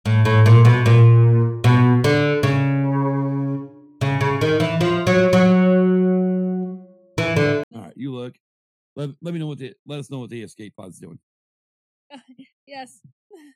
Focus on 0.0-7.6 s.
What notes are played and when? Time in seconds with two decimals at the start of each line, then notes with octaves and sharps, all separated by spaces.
0.06 A2
0.25 A2
0.46 A#2
0.65 B2
0.86 A#2
1.64 B2
2.04 D3
2.43 C#3
4.01 C#3
4.21 C#3
4.41 D#3
4.60 E3
4.81 F3
5.07 F#3
5.33 F#3
7.18 E3
7.37 D3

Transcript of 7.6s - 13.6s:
All right, you look. Let Let me know what the Let us know what the escape pod's doing. Yes.